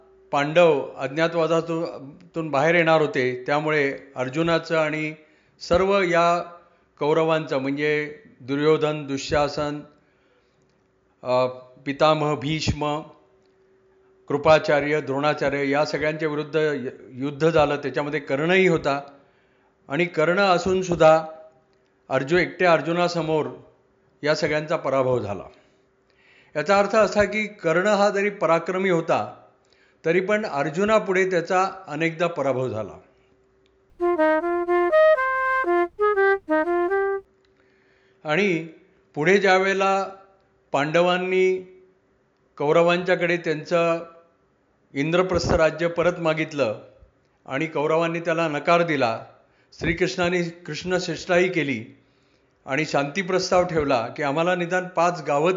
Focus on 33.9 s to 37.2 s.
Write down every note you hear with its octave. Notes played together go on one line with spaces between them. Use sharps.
F4
D#4
F4
F4
D#5
C5
F4
G#4
G4
D#4
F4
G4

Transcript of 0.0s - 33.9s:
पांडव अज्ञातवादातून बाहेर येणार होते त्यामुळे अर्जुनाचं आणि सर्व या कौरवांचं म्हणजे दुर्योधन दुःशासन पितामह भीष्म कृपाचार्य द्रोणाचार्य या सगळ्यांच्या विरुद्ध युद्ध झालं त्याच्यामध्ये कर्णही होता. आणि कर्ण असूनसुद्धा अर्जुन एकट्या अर्जुनासमोर या सगळ्यांचा पराभव झाला. याचा अर्थ असा की कर्ण हा जरी पराक्रमी होता तरी पण अर्जुनापुढे त्याचा अनेकदा पराभव झाला.